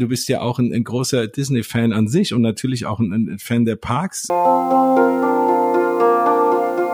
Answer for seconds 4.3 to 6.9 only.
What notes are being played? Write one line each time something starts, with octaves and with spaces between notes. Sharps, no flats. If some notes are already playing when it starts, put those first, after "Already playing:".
Already playing: F3 C5
C4
C4
F4 A#4
D4
F4
F4
A#3
D4
F4
F4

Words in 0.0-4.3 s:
Du bist ja auch ein, ein großer Disney-Fan an sich und natürlich auch ein, ein Fan der Parks.